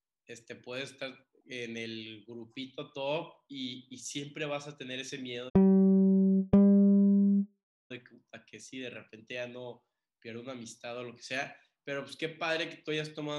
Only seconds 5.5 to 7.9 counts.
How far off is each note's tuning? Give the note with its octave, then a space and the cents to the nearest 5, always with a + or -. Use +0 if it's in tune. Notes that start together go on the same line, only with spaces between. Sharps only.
G3 -35
G3 +30